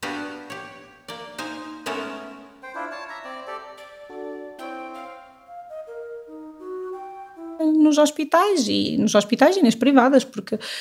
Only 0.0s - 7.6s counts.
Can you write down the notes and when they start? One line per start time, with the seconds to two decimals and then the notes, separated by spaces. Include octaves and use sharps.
0.03 B3 D4 F#4 G4 B4 F5
0.50 G4 C#5
1.08 A#3 D5
1.38 D#4 C5 F5 G#5
1.86 G#3 A3 B3 C#4 A4 A#4
2.63 C5 G5
2.75 D4 E4 F4
2.91 C#5 A5
3.09 E5 A#5
3.24 C4 D5
3.47 G4 A4 D5
3.78 D5
4.09 D4 F#4 A4
4.59 C4 E4 C#5 G5
4.94 F5
5.47 F5
5.69 D#5
5.87 A#4
6.27 D#4
6.59 F#4
6.93 G5
7.36 E4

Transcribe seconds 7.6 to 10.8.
nos hospitais e nos hospitais e nas privadas, porque